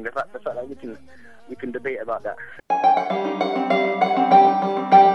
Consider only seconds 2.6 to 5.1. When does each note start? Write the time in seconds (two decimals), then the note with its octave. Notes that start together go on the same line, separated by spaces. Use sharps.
2.70 G#5
2.84 G5
2.97 F#5
3.10 G3 F5
3.25 D#4
3.40 G3 F#5
3.56 C4
3.70 G3 F5
3.86 D#4
4.01 G3 F#5
4.17 C4
4.31 G3 G5
4.47 D#4
4.62 G3
4.77 C4
4.92 G3 G5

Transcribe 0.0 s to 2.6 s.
The fact, the fact that we can we can debate about that.